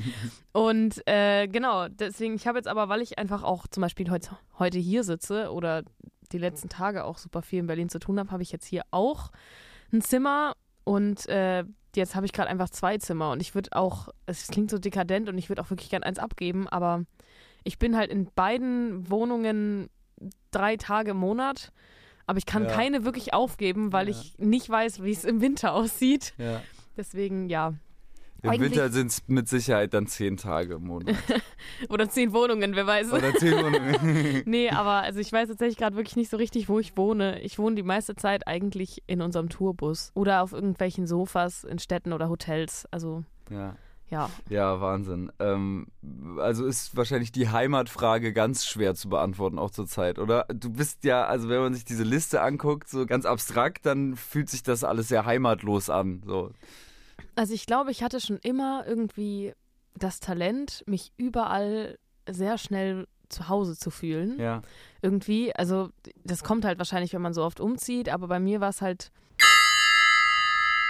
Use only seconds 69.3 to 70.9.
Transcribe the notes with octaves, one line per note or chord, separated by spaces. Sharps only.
D#6 E6 G#6 A6 B6 C7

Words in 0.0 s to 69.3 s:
und äh, genau, deswegen, ich habe jetzt aber, weil ich einfach auch zum Beispiel heut, heute hier sitze oder die letzten Tage auch super viel in Berlin zu tun habe, habe ich jetzt hier auch ein Zimmer und äh, jetzt habe ich gerade einfach zwei Zimmer und ich würde auch, es klingt so dekadent und ich würde auch wirklich gern eins abgeben, aber ich bin halt in beiden Wohnungen drei Tage im Monat aber ich kann ja. keine wirklich aufgeben, weil ja. ich nicht weiß, wie es im Winter aussieht. Ja. Deswegen, ja. Im Eigentlich Winter sind es mit Sicherheit dann zehn Tage im Monat. Oder zehn Wohnungen, wer weiß. Oder zehn Wohnungen. nee, aber also ich weiß tatsächlich gerade wirklich nicht so richtig, wo ich wohne. Ich wohne die meiste Zeit eigentlich in unserem Tourbus oder auf irgendwelchen Sofas in Städten oder Hotels. Also ja. Ja. Ja, Wahnsinn. Ähm, also ist wahrscheinlich die Heimatfrage ganz schwer zu beantworten, auch zur Zeit, oder? Du bist ja, also wenn man sich diese Liste anguckt, so ganz abstrakt, dann fühlt sich das alles sehr heimatlos an. So. Also ich glaube, ich hatte schon immer irgendwie das Talent, mich überall sehr schnell zu Hause zu fühlen. Ja. Irgendwie, also das kommt halt wahrscheinlich, wenn man so oft umzieht, aber bei mir war es halt